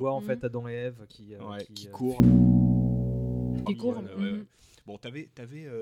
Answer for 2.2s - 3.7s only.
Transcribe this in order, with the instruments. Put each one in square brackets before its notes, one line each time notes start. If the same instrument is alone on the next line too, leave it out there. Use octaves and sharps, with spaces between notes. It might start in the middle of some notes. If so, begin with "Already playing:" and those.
Already playing: [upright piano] B1 B2 A#3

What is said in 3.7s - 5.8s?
Qui courent, mhm. ouais. Bon, t'avais avais,